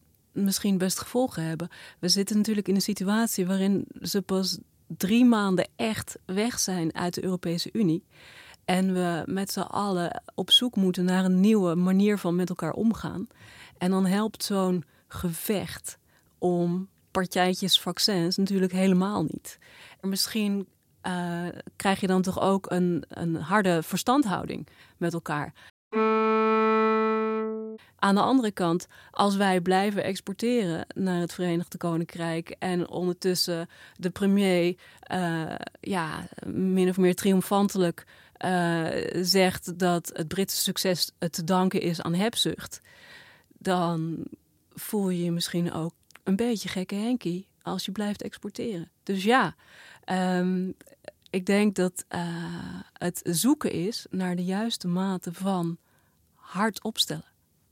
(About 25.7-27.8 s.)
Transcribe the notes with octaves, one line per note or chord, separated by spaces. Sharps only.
A3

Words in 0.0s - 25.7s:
misschien best gevolgen hebben. We zitten natuurlijk in een situatie waarin ze pas drie maanden echt weg zijn uit de Europese Unie. En we met z'n allen op zoek moeten naar een nieuwe manier van met elkaar omgaan. En dan helpt zo'n gevecht om partijtjes vaccins natuurlijk helemaal niet. En misschien uh, krijg je dan toch ook een, een harde verstandhouding met elkaar.